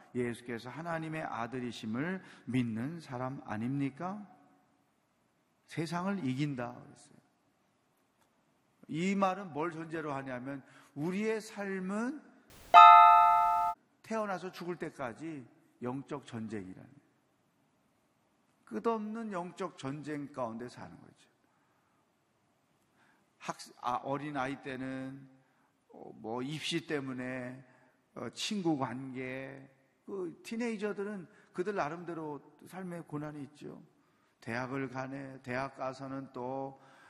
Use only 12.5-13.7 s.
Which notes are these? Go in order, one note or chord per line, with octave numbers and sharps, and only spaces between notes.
F5 A5 D#6 E6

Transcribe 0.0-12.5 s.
예수께서 하나님의 아들이심을 믿는 사람 아닙니까? 세상을 이긴다 그랬어요. 이 말은 뭘 전제로 하냐면 우리의 삶은